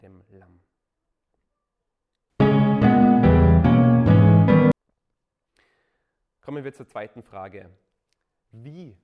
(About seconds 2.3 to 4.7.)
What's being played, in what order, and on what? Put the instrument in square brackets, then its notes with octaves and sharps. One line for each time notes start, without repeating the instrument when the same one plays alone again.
[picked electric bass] C#3 G#3 C#4
A#2 G#3 B3
E2 C#3 E3 G3
B2 A#3 C#4
G#2 E3 G#3 C#4
D#3 G3 B3